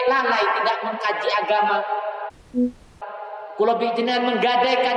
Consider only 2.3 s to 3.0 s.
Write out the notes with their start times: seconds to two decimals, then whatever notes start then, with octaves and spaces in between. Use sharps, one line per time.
2.55 B3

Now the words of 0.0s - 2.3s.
lalai tidak mengkaji agama.